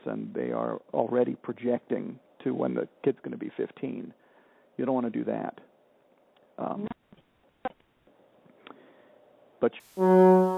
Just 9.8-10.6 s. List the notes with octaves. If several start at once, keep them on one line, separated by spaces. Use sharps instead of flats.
F#3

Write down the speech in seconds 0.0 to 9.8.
and they are already projecting to when the kid's going to be 15. You don't want to do that. Um, but